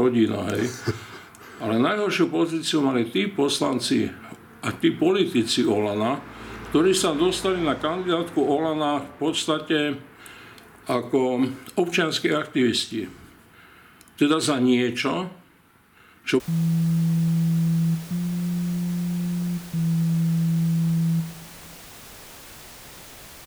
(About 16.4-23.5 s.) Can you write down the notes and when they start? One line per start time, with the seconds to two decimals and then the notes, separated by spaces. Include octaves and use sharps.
16.48 E3
18.11 F3
19.73 E3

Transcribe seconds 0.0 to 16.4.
rodina, hej, ale najhoršiu pozíciu mali tí poslanci a tí politici Olana, ktorí sa dostali na kandidátku Olana v podstate ako občianskí aktivisti. Teda za niečo, čo